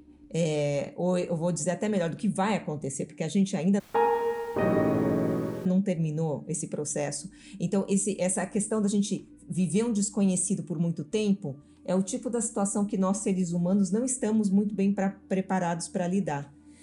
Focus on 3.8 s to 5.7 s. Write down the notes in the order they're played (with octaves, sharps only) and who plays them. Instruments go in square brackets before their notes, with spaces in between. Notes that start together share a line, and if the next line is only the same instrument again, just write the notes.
[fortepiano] A#4 G#5 A#5
[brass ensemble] A1 G#2 [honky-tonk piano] B2 F#3 [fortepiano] G4 D#5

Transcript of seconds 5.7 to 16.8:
não terminou esse processo. Então, esse, essa questão da gente viver um desconhecido por muito tempo é o tipo da situação que nós, seres humanos, não estamos muito bem pra, preparados para lidar.